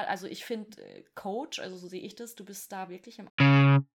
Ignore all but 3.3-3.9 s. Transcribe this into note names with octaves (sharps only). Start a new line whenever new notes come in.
C#3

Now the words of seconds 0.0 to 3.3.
Also ich finde, äh, Coach, also so sehe ich das, du bist da wirklich im